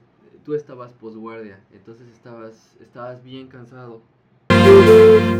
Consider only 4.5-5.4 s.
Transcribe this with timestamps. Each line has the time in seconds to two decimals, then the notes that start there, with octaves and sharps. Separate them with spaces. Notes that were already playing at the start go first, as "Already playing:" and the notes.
Already playing: G2 F3 A#3 F4 C5
4.65 G4
4.87 A4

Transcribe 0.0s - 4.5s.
tú estabas posguardia, entonces estabas, estabas bien cansado.